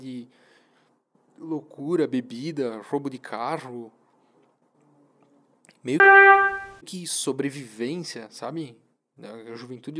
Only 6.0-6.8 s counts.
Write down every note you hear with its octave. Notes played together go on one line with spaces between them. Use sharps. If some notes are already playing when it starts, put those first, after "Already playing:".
Already playing: G4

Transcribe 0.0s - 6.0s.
de loucura, bebida, roubo de carro, meio